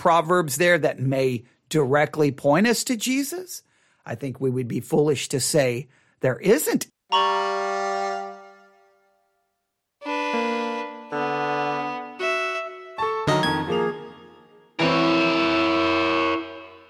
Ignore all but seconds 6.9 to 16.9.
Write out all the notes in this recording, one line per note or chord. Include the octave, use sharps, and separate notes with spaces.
G3 F5 A#5 C#6 F#7
D4 B4
A#3
D3 B3
F#4 E5
A4 A5 C#6
D3 D#3 F#3 A#4 D#5 A#5
F2 D#3 G#6
F3 A#3 G#4 F7
E3 C4 E4 A#4 C#5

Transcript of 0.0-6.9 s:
proverbs there that may directly point us to Jesus? I think we would be foolish to say there isn't